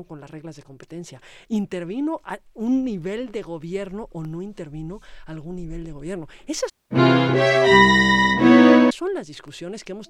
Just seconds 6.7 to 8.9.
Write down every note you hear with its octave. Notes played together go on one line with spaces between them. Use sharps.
C3 E3 F4 G#4
G4 C#5 E5
C2 B5 A#6
B3 D#4 E4 B4 C#5